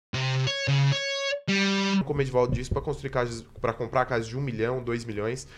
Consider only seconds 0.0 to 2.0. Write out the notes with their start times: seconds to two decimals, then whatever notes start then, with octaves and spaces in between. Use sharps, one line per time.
0.14 C3
0.47 C#5
0.68 C#3
0.92 C#5
1.48 G3